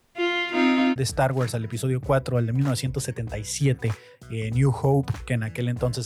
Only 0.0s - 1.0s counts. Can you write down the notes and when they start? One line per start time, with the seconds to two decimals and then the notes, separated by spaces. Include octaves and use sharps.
0.17 F4
0.52 C4 D#4 F4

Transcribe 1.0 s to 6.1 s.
de Star Wars, al episodio 4, al de 1977, eh, New Hope, que en aquel entonces